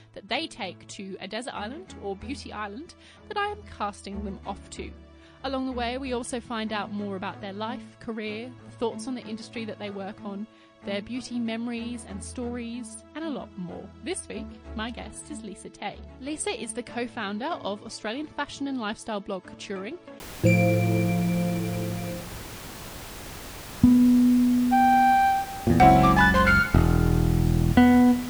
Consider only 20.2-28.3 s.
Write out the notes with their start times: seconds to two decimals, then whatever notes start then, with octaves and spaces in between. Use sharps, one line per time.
20.44 A2 F3 D7
23.84 B3
24.72 G5
25.67 E2 A#2
25.80 F#1 C#2 F#2 C4 C#4 E4 F#5
26.03 D6
26.17 G#5 B5 F#6 A6
26.34 C5 C6
26.46 F6 F#6 C7 C#7
26.74 E1
27.77 B3